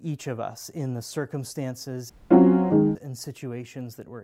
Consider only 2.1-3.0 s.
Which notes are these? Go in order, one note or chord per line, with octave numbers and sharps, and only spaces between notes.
F#3 C4 C#4 F4
D#3 G#3